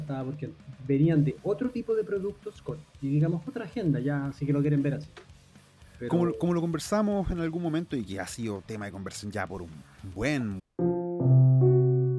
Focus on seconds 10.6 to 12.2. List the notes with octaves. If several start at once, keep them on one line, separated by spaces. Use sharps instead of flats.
F3
C3
F#4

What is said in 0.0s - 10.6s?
estaba porque venían de otro tipo de productos con, y digamos, otra agenda, ya así que lo quieren ver así. Como, lo conversamos en algún momento y que ha sido tema de conversación ya por un buen,